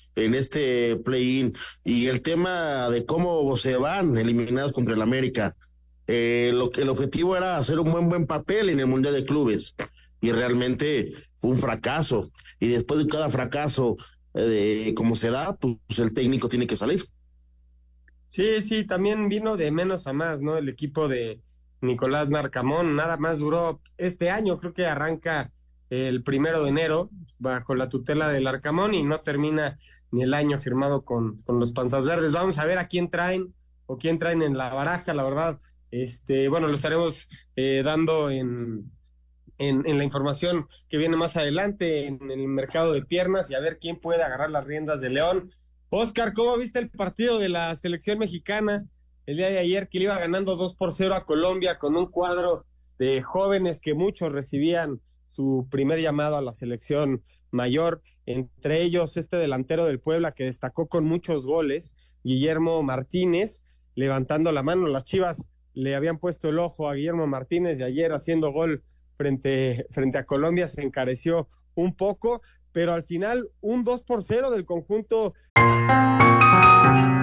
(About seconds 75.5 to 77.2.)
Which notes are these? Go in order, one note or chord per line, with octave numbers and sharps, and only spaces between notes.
A#2 C6 C7
C4
A#2 C#6 C#7
D#6 D#7
F#3
D#6 D#7
C3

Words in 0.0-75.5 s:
en este play-in. Y el tema de cómo se van eliminados contra el América. Eh, lo que el objetivo era hacer un buen buen papel en el mundial de clubes. Y realmente fue un fracaso. Y después de cada fracaso eh, como se da pues el técnico tiene que salir. Sí sí también vino de menos a más no el equipo de Nicolás Narcamón nada más duró este año creo que arranca el primero de enero bajo la tutela del Arcamón y no termina ni el año firmado con, con los Panzas Verdes. Vamos a ver a quién traen o quién traen en la baraja, la verdad. Este, bueno, lo estaremos eh, dando en, en, en, la información que viene más adelante en, el mercado de piernas y a ver quién puede agarrar las riendas de León. Oscar, ¿cómo viste el partido de la selección mexicana el día de ayer que le iba ganando 2 por 0 a Colombia con un cuadro de jóvenes que muchos recibían su primer llamado a la selección mayor, entre ellos este delantero del Puebla que destacó con muchos goles, Guillermo Martínez, levantando la mano. Las Chivas le habían puesto el ojo a Guillermo Martínez de ayer haciendo gol frente, frente a Colombia, se encareció un poco, pero al final un 2 por 0 del conjunto